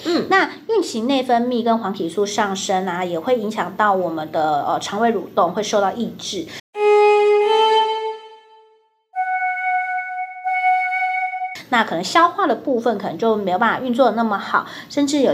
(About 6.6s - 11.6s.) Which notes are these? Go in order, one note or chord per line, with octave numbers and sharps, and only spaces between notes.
G#4
A4
F#5
F#5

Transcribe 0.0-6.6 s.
嗯，那孕期内分泌跟黄体素上升啊，也会影响到我们的呃肠胃蠕动，会受到抑制。